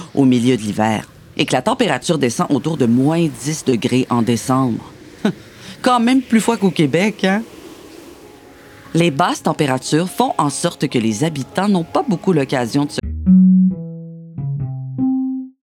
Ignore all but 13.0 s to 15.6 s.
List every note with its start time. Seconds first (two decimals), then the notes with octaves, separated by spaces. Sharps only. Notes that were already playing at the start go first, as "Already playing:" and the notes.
13.03 D#2
13.26 F#3
13.71 E3
14.38 C#3
14.60 C3
14.98 C4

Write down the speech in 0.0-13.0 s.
au milieu de l'hiver et que la température descend autour de moins 10 degrés en décembre. Quand même plus froid qu'au Québec, hein? Les basses températures font en sorte que les habitants n'ont pas beaucoup l'occasion de se